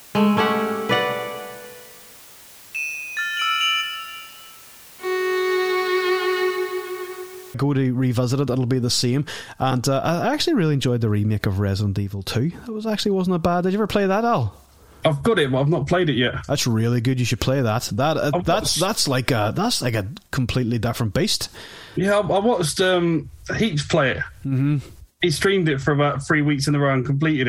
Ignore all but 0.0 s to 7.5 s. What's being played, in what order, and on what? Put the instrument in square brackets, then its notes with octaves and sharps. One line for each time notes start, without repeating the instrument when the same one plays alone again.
[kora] G#3 A3
A3 C#4 G4 F#5
B4 D5 F#5
[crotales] D#7 E7
F6 A6
E6 D7 F#7
D7 F7 F#7
[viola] F#4 G#4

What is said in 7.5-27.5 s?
go to revisit it, it'll be the same. And uh, I actually actually really enjoyed the remake of Resident Evil 2. That was actually wasn't a bad. Did you ever play that, Al? I've got it, but I've not played it yet. That's really good. You should play that. That uh, that's that's like a that's like a completely different beast. Yeah, I, I watched um, Heaps play it. Mm-hmm. He streamed it for about three weeks in a row and completed